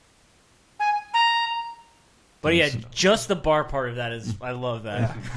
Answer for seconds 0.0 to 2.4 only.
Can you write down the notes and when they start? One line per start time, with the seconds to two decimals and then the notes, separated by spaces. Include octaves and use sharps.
0.79 G#5
1.14 A#5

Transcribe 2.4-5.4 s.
But yeah, just the bar part of that is I love that.